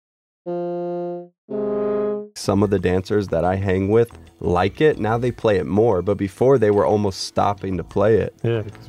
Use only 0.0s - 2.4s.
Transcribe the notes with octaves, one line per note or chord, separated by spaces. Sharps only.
F3
C3 G#3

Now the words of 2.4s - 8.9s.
some of the dancers that I hang with like it, now they play it more. But before they were almost stopping to play it. Yeah, because